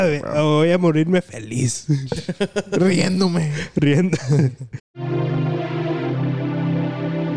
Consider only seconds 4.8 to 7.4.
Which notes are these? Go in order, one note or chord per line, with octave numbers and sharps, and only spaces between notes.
C3 D#3 F4
E4
C3 E3 D4
D4